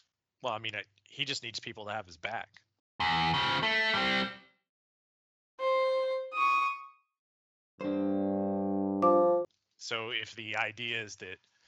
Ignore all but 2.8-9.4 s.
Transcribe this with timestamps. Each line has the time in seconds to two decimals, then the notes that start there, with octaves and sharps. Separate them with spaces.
3.00 E2
3.34 C#3 F3
3.63 A3
3.94 G3 C4
5.60 C5
6.33 C#6 D#6
7.81 G2 D4 C5
9.02 F3 D6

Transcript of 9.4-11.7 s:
So if the idea is that,